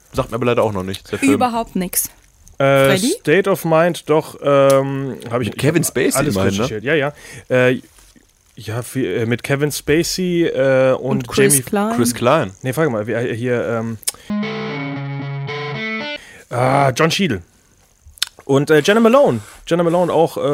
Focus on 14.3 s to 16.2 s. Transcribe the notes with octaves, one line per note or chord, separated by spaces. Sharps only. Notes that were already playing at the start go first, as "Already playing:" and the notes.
Already playing: G#3
D3 A4
C#4
C#3
C#3
C#3 A4
A3
D4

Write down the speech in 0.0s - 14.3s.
Sagt mir aber leider auch noch nichts. Überhaupt nix. äh, Freddy? State of Mind, doch, ähm, habe ich Mit Kevin Spacey alles immerhin, ne? recherchiert. Ja, ja. Äh, ja, viel, äh, mit Kevin Spacey äh, und, Und Chris Jamie. Klein. Chris Klein. Nee, frag mal, hier, ähm,